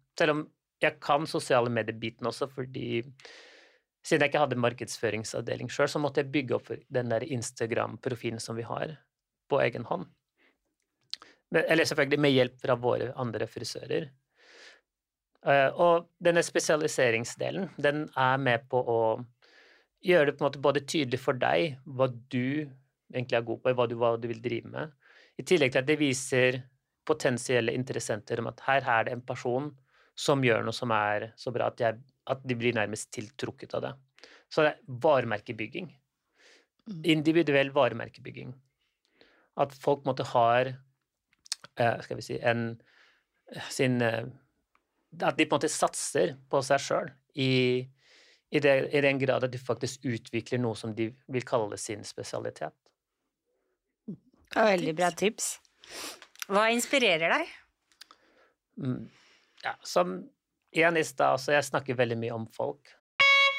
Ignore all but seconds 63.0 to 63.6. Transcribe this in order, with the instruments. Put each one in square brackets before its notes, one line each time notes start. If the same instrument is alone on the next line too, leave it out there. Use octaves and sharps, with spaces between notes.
[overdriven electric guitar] C#5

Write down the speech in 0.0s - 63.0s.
Selv om jeg kan sosiale medier-biten også, fordi siden jeg ikke hadde markedsføringsavdeling sjøl, så måtte jeg bygge opp den der Instagram-profilen som vi har, på egen hånd. Eller selvfølgelig med hjelp fra våre andre frisører. Uh, og denne spesialiseringsdelen, den er med på å gjøre det på en måte både tydelig for deg hva du egentlig er god på, hva du, hva du vil drive med, i tillegg til at det viser potensielle interessenter om at her er det en person som gjør noe som er så bra at, jeg, at de blir nærmest tiltrukket av det. Så det er varemerkebygging. Mm. Individuell varemerkebygging. At folk måtte har eh, skal vi si en sin eh, At de på en måte satser på seg sjøl i, i, i, den grad at de faktisk utvikler noe som de vil kalle sin spesialitet. Det var veldig bra tips. Hva inspirerer deg? Mm, ja, som igjen i stad, så jeg snakker veldig mye om folk.